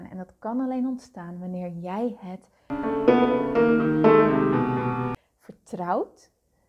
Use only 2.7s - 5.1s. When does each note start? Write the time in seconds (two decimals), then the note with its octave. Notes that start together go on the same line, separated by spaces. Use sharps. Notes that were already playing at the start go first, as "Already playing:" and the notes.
Already playing: C#3 D4
2.83 A3
3.07 C#3 B3
3.31 C#3
3.55 D#3 A#3
3.80 D#3
4.04 G#3 A3
4.28 C3
4.53 B2
4.77 B2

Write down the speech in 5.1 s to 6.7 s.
vertrouwt